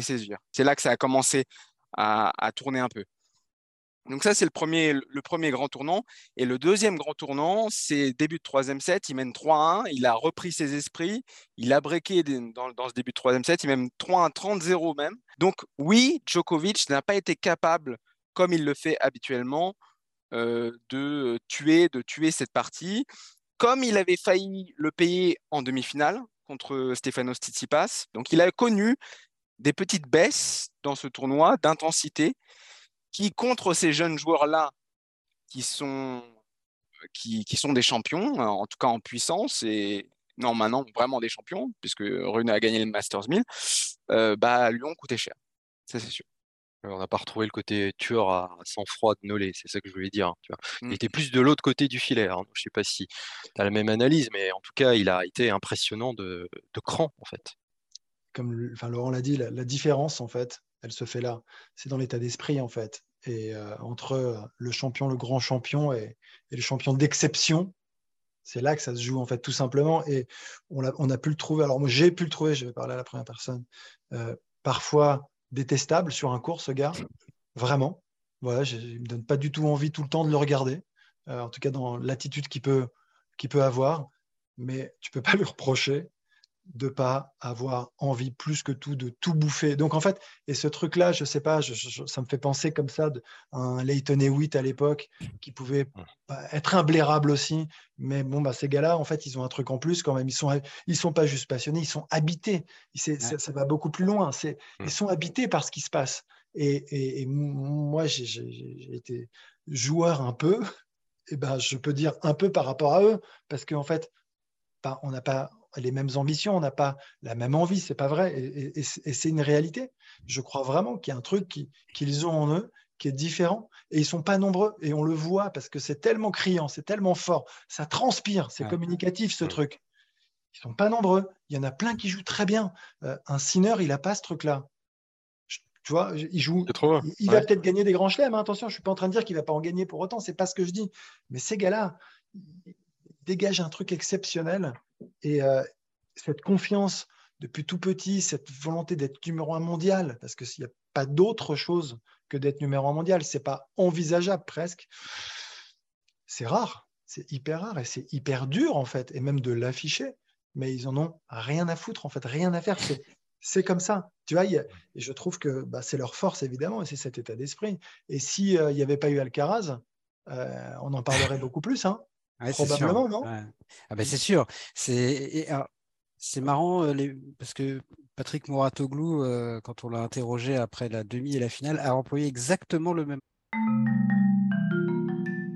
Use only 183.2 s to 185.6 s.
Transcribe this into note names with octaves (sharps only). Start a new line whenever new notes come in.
A3
C3
G3
G3
E3
F4
A#3
F#3
A6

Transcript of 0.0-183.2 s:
saisir. C'est là que ça a commencé à tourner un peu. Donc ça, c'est le premier, le premier grand tournant. Et le deuxième grand tournant, c'est début de troisième set. Il mène 3-1. Il a repris ses esprits. Il a breaké dans, dans ce début de troisième set. Il mène 3-1, 30-0 même. Donc oui, Djokovic n'a pas été capable, comme il le fait habituellement, euh, de tuer, de tuer cette partie. Comme il avait failli le payer en demi-finale contre Stefanos Tsitsipas. Donc il a connu des petites baisses dans ce tournoi d'intensité qui, contre ces jeunes joueurs-là, qui sont, qui, qui, sont des champions, en tout cas en puissance, et non, maintenant vraiment des champions, puisque Rune a gagné le Masters 1000, euh, bah, lui ont coûté cher. Ça, c'est sûr. On n'a pas retrouvé le côté tueur à sang-froid de Nollet, c'est ça que je voulais dire. Tu vois. Mm. Il était plus de l'autre côté du filet. Alors, je ne sais pas si tu as la même analyse, mais en tout cas, il a été impressionnant de, de cran, en fait. Comme enfin, Laurent l'a dit, la, la, différence, en fait, elle se fait là. C'est dans l'état d'esprit, en fait. Et euh, entre le champion, le grand champion et, le champion d'exception, c'est là que ça se joue, en fait, tout simplement. Et on a, pu le trouver. Alors, moi, j'ai pu le trouver, je vais parler à la première personne. Euh, parfois détestable sur un cours, ce gars. Vraiment. Voilà, je, ne me donne pas du tout envie tout le temps de le regarder. Euh, en tout cas, dans l'attitude qu'il peut, peut avoir. Mais tu peux pas lui reprocher de pas avoir envie plus que tout de tout bouffer. Donc en fait, et ce truc-là, je sais pas, je, je, ça me fait penser comme ça de, un Leighton Hewitt à l'époque qui pouvait bah, être imblairable aussi. Mais bon, bah, ces gars-là, en fait, ils ont un truc en plus quand même. Ils sont, ils sont pas juste passionnés, ils sont habités. Ouais. Ça, ça, va beaucoup plus loin. C'est, ils sont habités par ce qui se passe. Et, et, et moi, j'ai été joueur un peu. Et ben, je peux dire un peu par rapport à eux, parce qu'en fait, bah, on n'a pas les mêmes ambitions, on n'a pas la même envie, c'est pas vrai, et, et, et c'est une réalité. Je crois vraiment qu'il y a un truc qu'ils qui ont en eux qui est différent, et ils sont pas nombreux, et on le voit parce que c'est tellement criant, c'est tellement fort, ça transpire, c'est communicatif ce truc. Ils sont pas nombreux, il y en a plein qui jouent très bien. Euh, un Sinner, il a pas ce truc-là. Tu vois, il joue. Trop il, il ouais. va peut-être gagner des grands chelems. Hein, attention, je suis pas en train de dire qu'il va pas en gagner pour autant. C'est pas ce que je dis. Mais ces gars-là, dégage un truc exceptionnel et euh, cette confiance depuis tout petit, cette volonté d'être numéro un mondial, parce que n'y a pas d'autre chose que d'être numéro un mondial, c'est pas envisageable presque. C'est rare, c'est hyper rare et c'est hyper dur en fait, et même de l'afficher. Mais ils en ont rien à foutre en fait, rien à faire. C'est comme ça, tu vois. Et je trouve que bah, c'est leur force évidemment, et c'est cet état d'esprit. Et s'il euh, n'y avait pas eu Alcaraz, euh, on en parlerait beaucoup plus. Hein. Ouais, Probablement, sûr. non? Ouais. ah ben, C'est sûr. C'est marrant euh, les, parce que Patrick Mouratoglou, euh, quand on l'a interrogé après la demi et la finale, a employé exactement le même